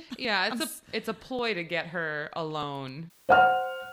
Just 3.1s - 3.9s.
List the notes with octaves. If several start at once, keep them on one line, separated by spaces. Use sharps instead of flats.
C5 F#5 F6